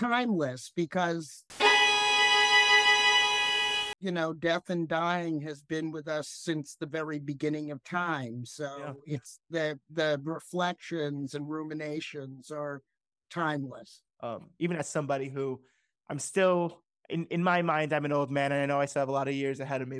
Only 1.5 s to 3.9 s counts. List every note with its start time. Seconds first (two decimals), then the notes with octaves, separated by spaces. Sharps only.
1.60 G#4 B5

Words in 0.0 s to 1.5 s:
timeless because